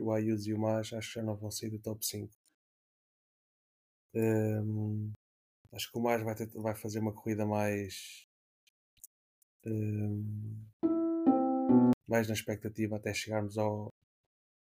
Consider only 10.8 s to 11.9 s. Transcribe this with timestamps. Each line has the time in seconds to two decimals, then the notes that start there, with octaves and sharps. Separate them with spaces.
10.83 E4
11.26 C4
11.69 B2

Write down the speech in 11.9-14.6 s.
mais na expectativa até chegarmos ao.